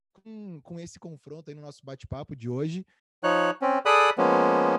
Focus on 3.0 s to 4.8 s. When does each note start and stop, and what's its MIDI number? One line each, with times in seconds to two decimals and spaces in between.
3.23 3.51 53
3.23 3.51 63
3.23 3.51 73
3.23 3.51 90
3.62 3.79 60
3.62 3.79 61
3.86 4.10 68
3.86 4.10 69
3.86 4.10 74
3.86 4.10 83
3.86 4.10 87
3.86 4.10 90
4.18 4.75 53
4.18 4.75 56
4.18 4.75 58
4.18 4.75 59
4.18 4.75 61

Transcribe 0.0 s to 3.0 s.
com, com esse confronto aí no nosso bate-papo de hoje